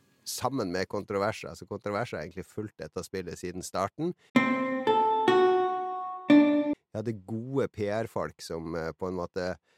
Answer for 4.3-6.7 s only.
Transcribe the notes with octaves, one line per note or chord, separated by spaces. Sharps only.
C4
A4
F#4
D4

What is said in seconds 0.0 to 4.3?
sammen med kontroverser. Altså Kontroverser har egentlig fulgt dette spillet siden starten.